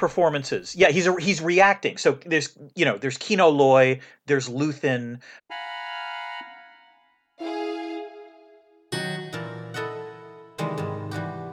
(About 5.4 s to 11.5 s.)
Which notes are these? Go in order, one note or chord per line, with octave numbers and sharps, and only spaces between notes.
F5 F#5 G#5 A#5 B5 F6
E4 G#4 F5
D#3 F#3 F#4
A#2 E3 E4 A#4 A5
E4 A4 D#5 E5 F#5
C3 D#3 E3 G3 G#3
G#2 D#3
E3 G3 F#4 G4